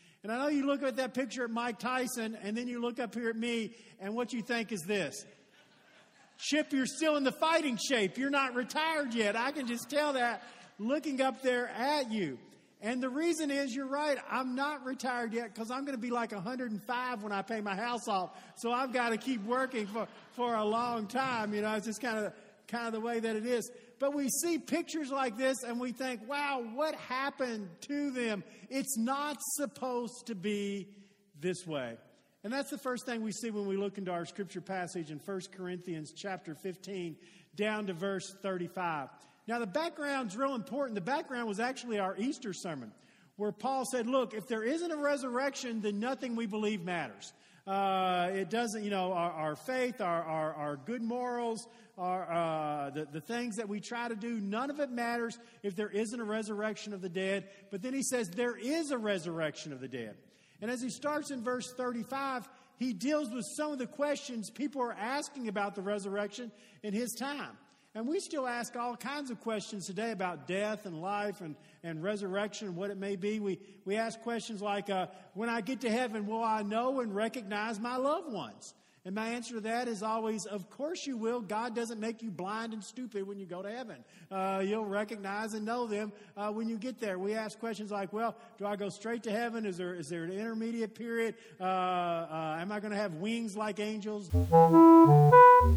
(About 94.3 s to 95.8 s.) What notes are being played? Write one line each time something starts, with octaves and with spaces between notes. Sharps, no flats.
F2
E3
E4
D3
B4
D#2